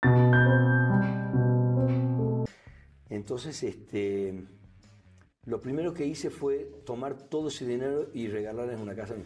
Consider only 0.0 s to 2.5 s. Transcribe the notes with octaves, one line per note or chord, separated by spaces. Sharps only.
B2 A6
G6
C4
G3
B2
C4
A3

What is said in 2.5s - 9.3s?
Entonces, este, lo primero que hice fue tomar todo ese dinero y regalarles una casa a mis